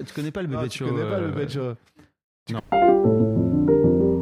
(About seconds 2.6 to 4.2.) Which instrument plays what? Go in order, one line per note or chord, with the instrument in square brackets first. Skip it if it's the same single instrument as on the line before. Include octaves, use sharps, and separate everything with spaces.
[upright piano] G3 F5
F4
G3 G4
A2 A4
A2
F2
D3
G3 A#4
F2
G3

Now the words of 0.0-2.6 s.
Tu connais pas le Non, bébé de tu show. connais pas le euh, bébé de show. Tu non.